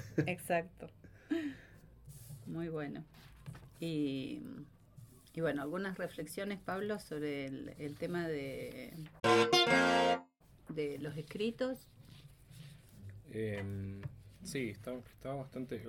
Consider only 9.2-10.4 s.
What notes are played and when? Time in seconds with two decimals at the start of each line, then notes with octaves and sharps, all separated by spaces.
9.24 A2
9.53 F4
9.67 F2 A#3